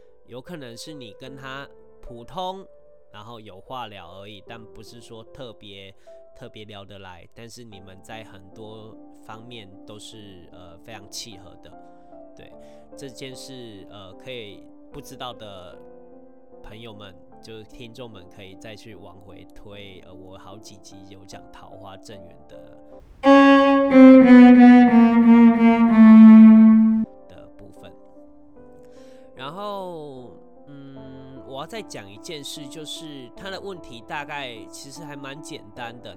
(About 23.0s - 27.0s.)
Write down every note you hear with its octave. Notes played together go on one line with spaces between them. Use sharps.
C#4
C4
B3
B3
A#3
A#3
A#3
A3